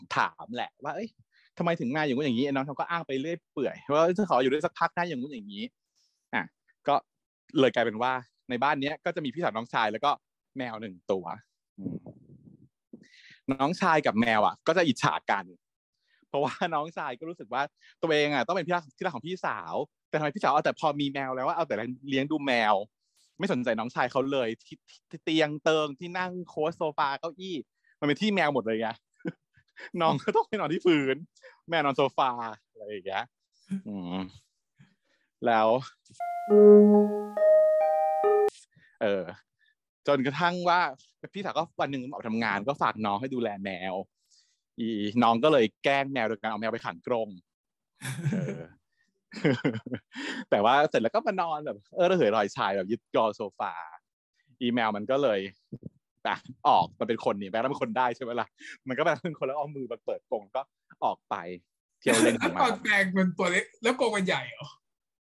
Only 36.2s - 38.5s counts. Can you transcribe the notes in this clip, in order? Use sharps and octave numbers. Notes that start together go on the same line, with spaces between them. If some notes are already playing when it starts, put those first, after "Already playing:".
Already playing: F5
G#3 G#4
G#5
D#5
G5
G#4